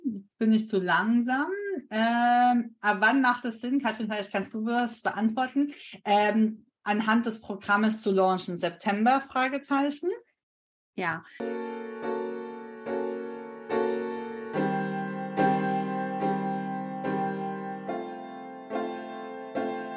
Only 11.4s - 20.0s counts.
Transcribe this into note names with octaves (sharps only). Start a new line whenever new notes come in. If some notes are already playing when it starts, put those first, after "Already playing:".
Already playing: A#3 C#4 F#4 A4
A#3 C#4 F#4 A4
A#3 C#4 F#4 A4
A#3 C#4 F#4 A4
D#3 G3 C4
D#3 G3 C4
D#3 G3 C4
D#3 G3 C4
A3 C4 F4
A3 C4 F4
A3 C4 F4